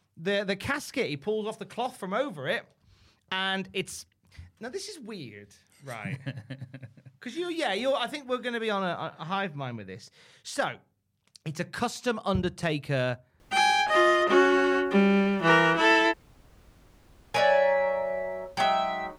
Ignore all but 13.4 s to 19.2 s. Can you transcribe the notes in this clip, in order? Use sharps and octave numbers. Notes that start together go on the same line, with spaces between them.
G5 G#5
F4 D#5
C#4 F#4
G3
E3 A#4
E4 A4
F#3 A#4 C#5 D5 E5 G#5
F#3 G#3 D#4 E5 G5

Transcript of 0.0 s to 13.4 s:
the the casket. He pulls off the cloth from over it, and it's now this is weird, right? Because you, yeah, you. I think we're going to be on a, a hive mind with this. So it's a custom Undertaker